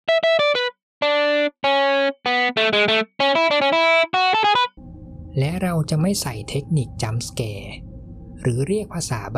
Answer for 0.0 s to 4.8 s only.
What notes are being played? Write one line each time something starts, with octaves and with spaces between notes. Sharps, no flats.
E5
E5
D5
B4
D4
C#4
B3
A3
G#3
A3
C#4
E4
D4
C#4
E4
F#4
A4
G#4
B4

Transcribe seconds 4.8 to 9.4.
และเราจะไม่ใส่เทคนิคจัมส์แกร์หรือเรียกภาษา